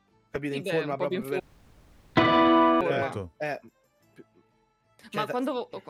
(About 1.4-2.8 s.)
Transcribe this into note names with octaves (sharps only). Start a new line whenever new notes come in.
B3 E4 B4 D5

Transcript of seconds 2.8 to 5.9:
Forma. Certo. Eh, cioè, Ma quando,